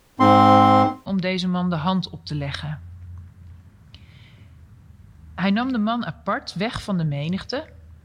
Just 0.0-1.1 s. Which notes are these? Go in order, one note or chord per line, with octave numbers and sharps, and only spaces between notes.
G#2 C4 C6